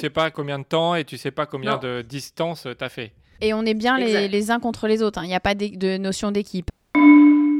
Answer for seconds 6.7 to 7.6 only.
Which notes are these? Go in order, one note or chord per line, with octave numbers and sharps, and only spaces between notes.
D4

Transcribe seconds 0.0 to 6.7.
sais pas combien de temps et tu sais pas combien Non. de distance tu as fait. Et on est bien les, uns contre les autres. hein. Il n'y a pas de notion d'équipe.